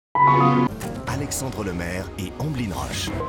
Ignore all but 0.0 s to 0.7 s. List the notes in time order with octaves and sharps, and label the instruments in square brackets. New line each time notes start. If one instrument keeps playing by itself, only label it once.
[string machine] C#3 F#3 B3 F4 [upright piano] B5
[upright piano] C#6
D#6